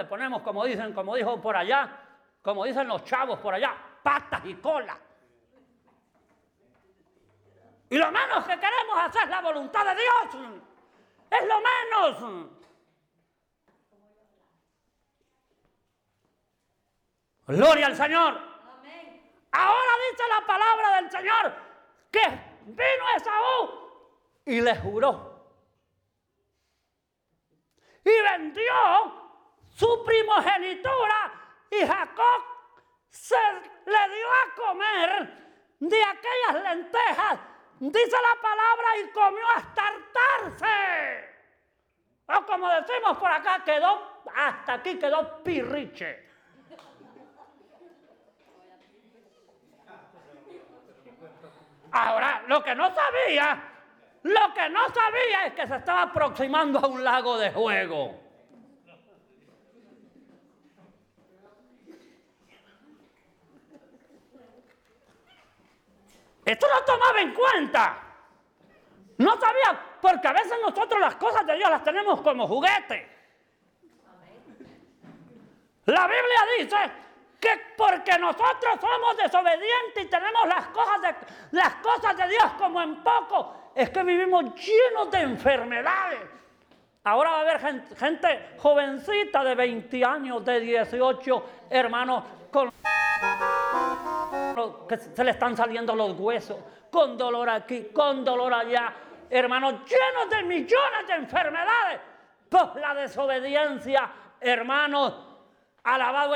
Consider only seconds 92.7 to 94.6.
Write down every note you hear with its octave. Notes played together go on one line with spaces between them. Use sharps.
D#5 G#5 A5
G3 A#4 G#5
G4 A#4 B4 C#5
C4 E4 F4 B4
D#4 F4
C#4 F#4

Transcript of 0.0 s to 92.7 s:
le ponemos, como dicen, como dijo por allá, como dicen los chavos por allá, patas y cola. Y lo menos que queremos hacer es la voluntad de Dios. Es lo menos. Gloria al Señor. Ahora dice la palabra del Señor que vino Esaú y le juró y vendió su primogenitura y Jacob se le dio a comer de aquellas lentejas, dice la palabra, y comió hasta hartarse. O como decimos por acá, quedó, hasta aquí quedó pirriche. Ahora, lo que no sabía lo que no sabía es que se estaba aproximando a un lago de juego. Esto no tomaba en cuenta. No sabía, porque a veces nosotros las cosas de Dios las tenemos como juguete. La Biblia dice que porque nosotros somos desobedientes y tenemos las cosas de, las cosas de Dios como en poco, es que vivimos llenos de enfermedades. Ahora va a haber gente, jovencita de 20 años, de 18, hermanos, con